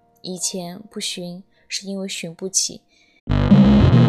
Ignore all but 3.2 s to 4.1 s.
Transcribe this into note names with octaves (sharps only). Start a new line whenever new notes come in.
G1
C#3 G3 G#3
C2 G#3
A1 F2 C3
B2 E3 A#3